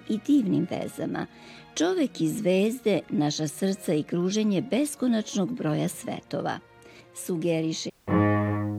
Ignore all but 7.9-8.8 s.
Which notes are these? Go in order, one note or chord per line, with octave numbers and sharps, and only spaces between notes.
G#2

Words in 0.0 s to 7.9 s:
i divnim vezama, Čovek i zvezde, naša srca i kruženje beskonačnog broja svetova. Sugeriše